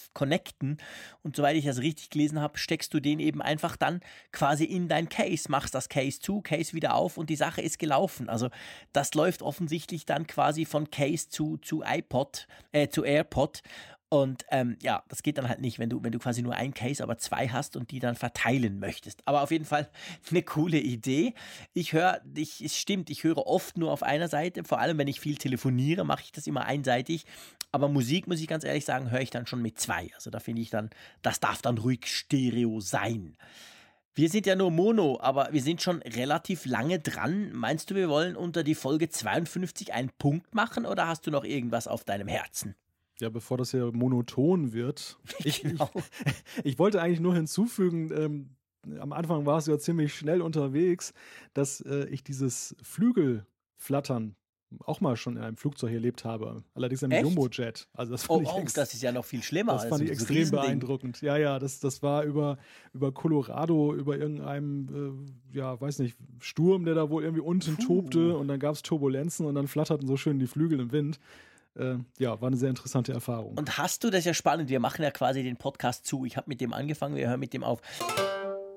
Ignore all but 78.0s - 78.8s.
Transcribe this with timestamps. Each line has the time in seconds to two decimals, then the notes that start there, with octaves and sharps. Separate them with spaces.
78.01 F4
78.09 A4
78.17 G3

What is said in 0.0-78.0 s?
connecten. Und soweit ich das richtig gelesen habe, steckst du den eben einfach dann quasi in dein Case, machst das Case zu, Case wieder auf und die Sache ist gelaufen. Also das läuft offensichtlich dann quasi von Case zu, zu iPod, äh, zu AirPod. Und ähm, ja, das geht dann halt nicht, wenn du, wenn du quasi nur ein Case, aber zwei hast und die dann verteilen möchtest. Aber auf jeden Fall eine coole Idee. Ich höre, ich, es stimmt, ich höre oft nur auf einer Seite. Vor allem, wenn ich viel telefoniere, mache ich das immer einseitig. Aber Musik, muss ich ganz ehrlich sagen, höre ich dann schon mit zwei. Also da finde ich dann, das darf dann ruhig Stereo sein. Wir sind ja nur Mono, aber wir sind schon relativ lange dran. Meinst du, wir wollen unter die Folge 52 einen Punkt machen oder hast du noch irgendwas auf deinem Herzen? Ja, bevor das hier monoton wird. Ich, genau. ich, ich wollte eigentlich nur hinzufügen, ähm, am Anfang war es ja ziemlich schnell unterwegs, dass äh, ich dieses Flügelflattern auch mal schon in einem Flugzeug erlebt habe. Allerdings im Jumbo-Jet. Also das fand oh, ich oh, das ist ja noch viel schlimmer. Das fand ich extrem beeindruckend. Ja, ja, das, das war über, über Colorado, über irgendeinem, äh, ja, weiß nicht, Sturm, der da wohl irgendwie unten Puh. tobte und dann gab es Turbulenzen und dann flatterten so schön die Flügel im Wind äh, ja, war eine sehr interessante Erfahrung. Und hast du, das ja spannend, wir machen ja quasi den Podcast zu. Ich habe mit dem angefangen, wir hören mit dem auf.